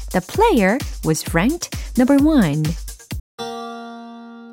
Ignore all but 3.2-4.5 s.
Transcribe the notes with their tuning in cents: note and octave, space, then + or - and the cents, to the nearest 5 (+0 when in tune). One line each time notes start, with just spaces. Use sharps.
A#3 +0 G4 -20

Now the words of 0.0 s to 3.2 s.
The player was ranked number one.